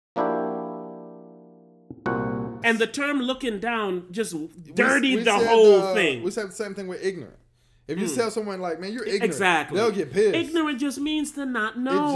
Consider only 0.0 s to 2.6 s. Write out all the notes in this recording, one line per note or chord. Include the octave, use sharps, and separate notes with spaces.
F3 A#3 D4 E4 F#4 G4
C2 A#2 F#4 C5 F#5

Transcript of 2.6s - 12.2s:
And the term looking down just dirtied We the said, whole uh, thing. We said the same thing with ignorant. If you tell someone like, "Man, you're ignorant," exactly. they'll get pissed. Ignorant just means to not know.